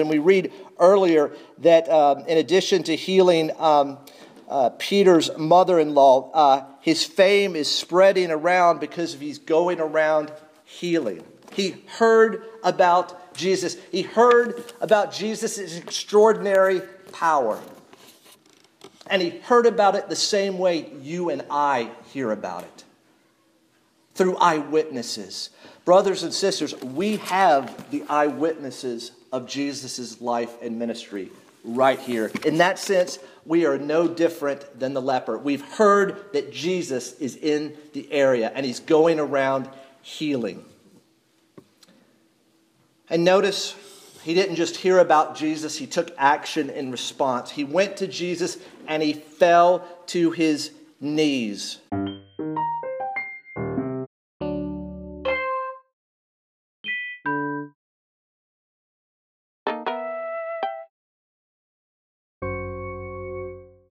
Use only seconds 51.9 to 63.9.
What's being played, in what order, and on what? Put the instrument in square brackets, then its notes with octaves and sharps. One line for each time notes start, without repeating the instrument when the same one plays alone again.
[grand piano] G2
G7
D#3
A#5
C5
G5
C7
D#1
C3
[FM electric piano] D2 F#3 D4
[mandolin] C5 C6
[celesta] B6 D#7 G7
[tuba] D3 [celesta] B5 G6
[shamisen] A#3 D#4 A4
[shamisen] B3 A#4 [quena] E5
[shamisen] G5
[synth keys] G1 F#2 F#4 C5 C#6 C#7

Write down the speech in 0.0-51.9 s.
And we read earlier that um, in addition to healing um, uh, Peter's mother in law, uh, his fame is spreading around because of he's going around healing he heard about Jesus. He heard about Jesus' extraordinary power. And he heard about it the same way you and I hear about it through eyewitnesses. Brothers and sisters, we have the eyewitnesses of Jesus' life and ministry right here. In that sense, we are no different than the leper. We've heard that Jesus is in the area and he's going around healing. And notice he didn't just hear about Jesus, he took action in response. He went to Jesus and he fell to his knees.